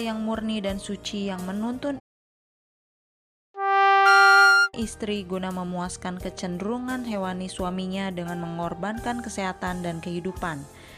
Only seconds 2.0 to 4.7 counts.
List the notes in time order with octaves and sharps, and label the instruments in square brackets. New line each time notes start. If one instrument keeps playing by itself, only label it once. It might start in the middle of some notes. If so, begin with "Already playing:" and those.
[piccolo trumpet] G4
[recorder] F6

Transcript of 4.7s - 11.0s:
istri guna memuaskan kecenderungan hewani suaminya dengan mengorbankan kesehatan dan kehidupan.